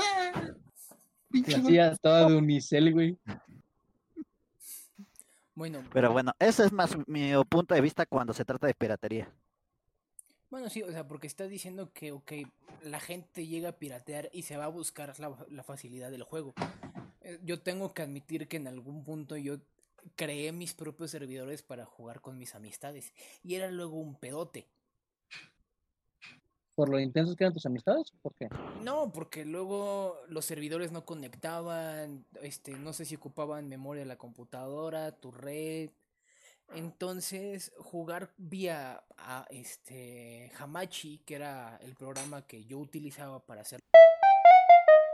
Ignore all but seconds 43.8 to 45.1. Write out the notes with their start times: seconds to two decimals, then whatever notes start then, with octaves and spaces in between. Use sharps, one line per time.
43.94 E5
44.23 G5
44.45 F5
44.51 F#5
44.69 F5
44.88 D#5